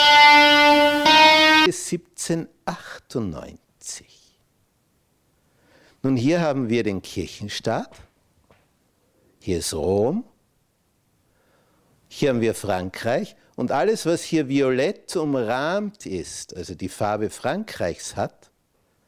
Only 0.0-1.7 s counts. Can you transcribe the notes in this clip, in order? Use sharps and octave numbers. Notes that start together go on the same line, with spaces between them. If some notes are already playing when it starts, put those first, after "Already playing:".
Already playing: D4
D#4